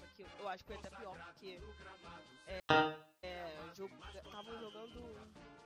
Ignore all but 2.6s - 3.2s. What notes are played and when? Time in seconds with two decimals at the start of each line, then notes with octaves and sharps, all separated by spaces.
2.70 D#3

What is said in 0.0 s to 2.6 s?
Só que eu acho que foi até pior, porque